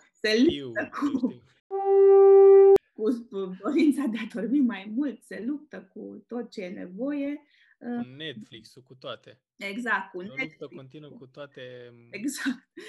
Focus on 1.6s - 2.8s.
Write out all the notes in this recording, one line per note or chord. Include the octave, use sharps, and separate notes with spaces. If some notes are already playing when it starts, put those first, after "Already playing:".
G4